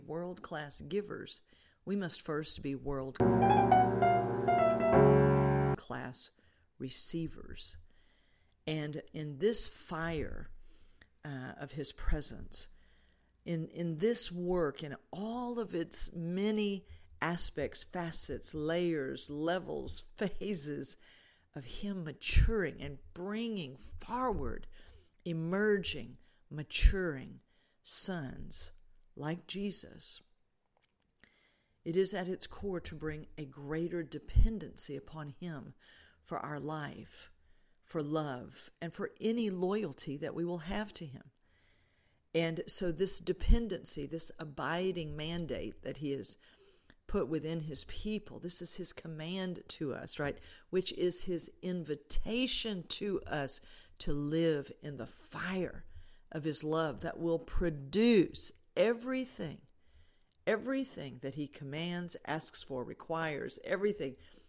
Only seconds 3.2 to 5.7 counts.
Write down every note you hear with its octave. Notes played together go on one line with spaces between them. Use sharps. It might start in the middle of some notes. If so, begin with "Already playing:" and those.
Already playing: C2 A#2 F#3
G5
G#5
G5
F#5
F5
F5
E5
E5
C#2 C#3 F#3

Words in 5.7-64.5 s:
class receivers. And in this fire, uh, of his presence. In, in this work, in all of its many aspects, facets, layers, levels, phases of him maturing and bringing forward, emerging, maturing sons like Jesus. It is at its core to bring a greater dependency upon Him for our life, for love and for any loyalty that we will have to Him. And so, this dependency, this abiding mandate that He has put within His people, this is His command to us, right? Which is His invitation to us to live in the fire of His love that will produce everything, everything that He commands, asks for, requires, everything